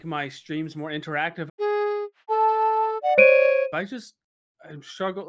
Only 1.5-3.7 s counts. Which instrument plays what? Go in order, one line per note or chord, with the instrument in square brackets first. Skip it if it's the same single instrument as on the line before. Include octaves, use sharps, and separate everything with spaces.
[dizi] G#4
[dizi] A4 [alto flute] A5
[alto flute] D5 [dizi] F#5
[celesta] C5 D7 D#7 [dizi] C#5